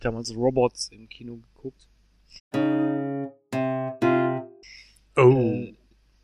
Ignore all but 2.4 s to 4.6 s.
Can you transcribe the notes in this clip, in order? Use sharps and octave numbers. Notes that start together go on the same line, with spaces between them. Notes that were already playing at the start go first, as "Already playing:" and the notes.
C#3 D#4
C3
C3 F4